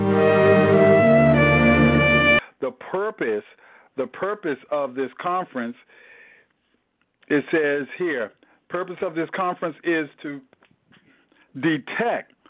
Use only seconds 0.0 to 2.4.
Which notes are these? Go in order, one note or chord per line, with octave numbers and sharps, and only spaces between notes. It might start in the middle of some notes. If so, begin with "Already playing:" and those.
Already playing: G#2 D#3 G3
D#5
E5
D#2 D3 F3 A#3 D4
D5
D5